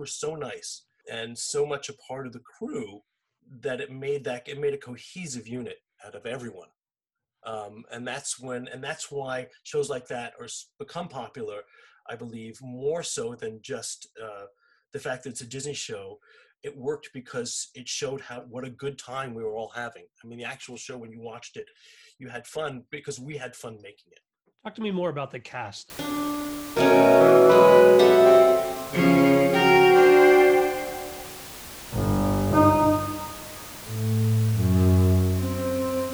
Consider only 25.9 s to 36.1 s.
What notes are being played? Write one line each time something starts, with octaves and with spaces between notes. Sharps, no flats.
D4
B2 A3 C#4 A#4
E3
F#3 G#3 B4
G4 A4 E5 F#5
C4
C#3 F3 C#4
F#4 A#4 G5
D4 C5
G1
D#4
A2
F#2
C4